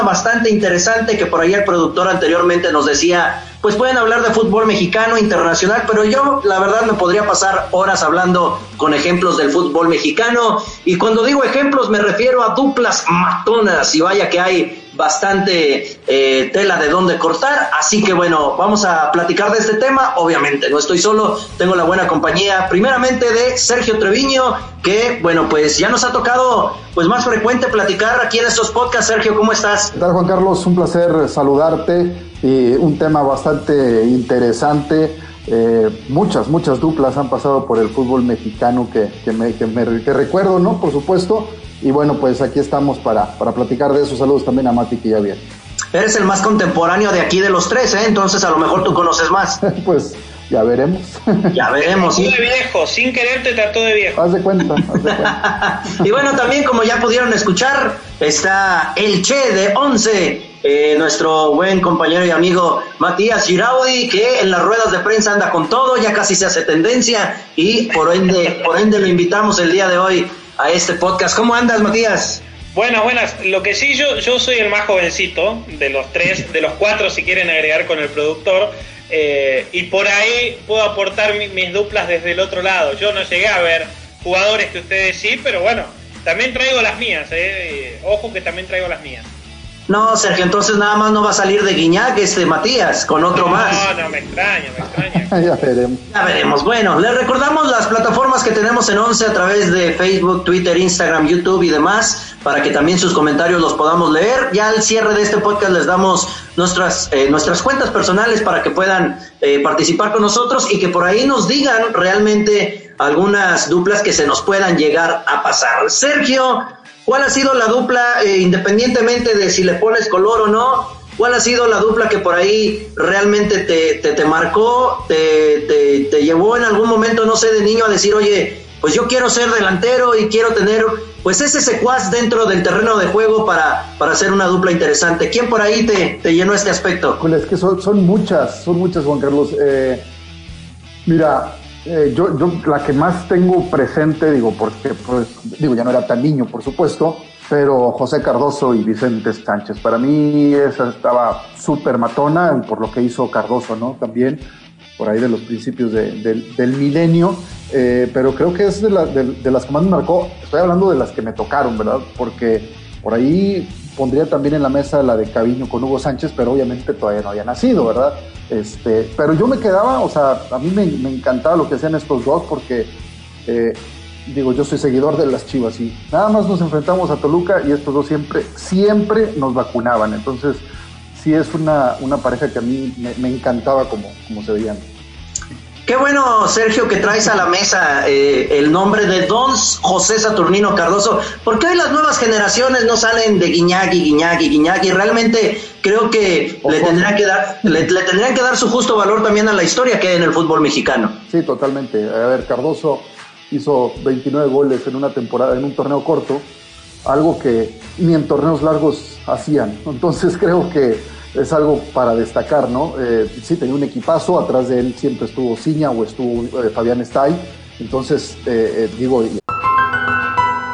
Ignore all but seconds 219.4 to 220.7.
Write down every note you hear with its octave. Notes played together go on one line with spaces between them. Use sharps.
E6
C6
G6
F#6
E6
B5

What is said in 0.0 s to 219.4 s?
bastante interesante que por ahí el productor anteriormente nos decía, pues pueden hablar de fútbol mexicano, internacional, pero yo la verdad me podría pasar horas hablando con ejemplos del fútbol mexicano y cuando digo ejemplos me refiero a duplas matonas y vaya que hay bastante eh, tela de dónde cortar. Así que bueno, vamos a platicar de este tema. Obviamente, no estoy solo, tengo la buena compañía, primeramente de Sergio Treviño, que bueno, pues ya nos ha tocado pues más frecuente platicar aquí en estos podcasts. Sergio, ¿cómo estás? ¿Qué Juan Carlos? Un placer saludarte y un tema bastante interesante. Eh, muchas, muchas duplas han pasado por el fútbol mexicano que, que, me, que, me, que recuerdo, ¿no? Por supuesto. Y bueno, pues aquí estamos para, para platicar de eso. Saludos también a Mati, que ya viene. Eres el más contemporáneo de aquí de los tres, ¿eh? Entonces a lo mejor tú conoces más. pues ya veremos. Ya veremos. ¿sí? de viejo, sin querer te trató de viejo. Haz de cuenta, haz de cuenta. y bueno, también como ya pudieron escuchar, está el Che de 11, eh, nuestro buen compañero y amigo Matías Giraudi, que en las ruedas de prensa anda con todo, ya casi se hace tendencia y por ende, por ende lo invitamos el día de hoy a este podcast. ¿Cómo andas, Matías? Buenas, buenas. Lo que sí, yo, yo soy el más jovencito de los tres, de los cuatro, si quieren agregar con el productor. Eh, y por ahí puedo aportar mis duplas desde el otro lado. Yo no llegué a ver jugadores que ustedes sí, pero bueno, también traigo las mías. Eh. Ojo que también traigo las mías. No, Sergio, entonces nada más no va a salir de Guiñac este Matías, con otro más. No, no, me extraña, me extraña. ya veremos. Ya veremos. Bueno, les recordamos las plataformas que tenemos en Once a través de Facebook, Twitter, Instagram, YouTube y demás, para que también sus comentarios los podamos leer. Ya al cierre de este podcast les damos nuestras, eh, nuestras cuentas personales para que puedan eh, participar con nosotros y que por ahí nos digan realmente algunas duplas que se nos puedan llegar a pasar. Sergio, ¿Cuál ha sido la dupla, eh, independientemente de si le pones color o no? ¿Cuál ha sido la dupla que por ahí realmente te, te, te marcó, te, te, te, llevó en algún momento, no sé, de niño a decir, oye, pues yo quiero ser delantero y quiero tener pues ese secuaz dentro del terreno de juego para, para hacer una dupla interesante? ¿Quién por ahí te, te llenó este aspecto? Es que son, son muchas, son muchas, Juan Carlos. Eh, mira, eh, yo, yo la que más tengo presente, digo, porque pues, digo, ya no era tan niño, por supuesto, pero José Cardoso y Vicente Sánchez. Para mí esa estaba súper matona por lo que hizo Cardoso, ¿no? También por ahí de los principios de, del, milenio, eh, pero creo que es de, de, las que más me marcó. Estoy hablando de las que me tocaron, ¿verdad? Porque por ahí pondría también en la mesa la de Caviño con Hugo Sánchez, pero obviamente todavía no había nacido, ¿verdad? Este, pero yo me quedaba, o sea, a mí me, encantaba lo que hacían estos dos porque, eh, digo, yo soy seguidor de las Chivas y nada más nos enfrentamos a Toluca y estos dos siempre, siempre nos vacunaban. Entonces, sí es una, una pareja que a mí me, me encantaba como, como se veían. Qué bueno, Sergio, que traes a la mesa eh, el nombre de Don José Saturnino Cardoso, porque hoy las nuevas generaciones no salen de y Guiñac, y realmente creo que le tendrían que, dar, le, le, tendrían que dar su justo valor también a la historia que hay en el fútbol mexicano. Sí, totalmente. A ver, Cardoso hizo 29 goles en una temporada, en un torneo corto, algo que ni en torneos largos hacían. Entonces creo que es algo para destacar, ¿no? Eh, sí, tenía un equipazo, atrás de él siempre estuvo Ciña o estuvo eh, Fabián Stay, entonces, eh, digo,